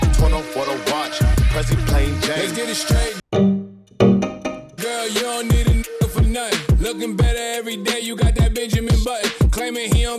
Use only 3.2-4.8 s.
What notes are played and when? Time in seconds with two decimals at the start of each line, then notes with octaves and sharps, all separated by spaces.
3.33 G#2 D#3 G3
4.00 A#1 G#2 G3 A#3 C#4
4.22 C4 D#4
4.45 C4 D#4